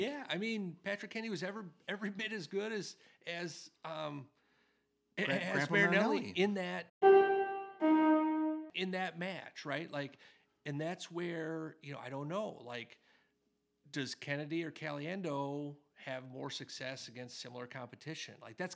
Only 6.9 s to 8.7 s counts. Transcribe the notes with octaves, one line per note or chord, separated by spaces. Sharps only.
G4
D#4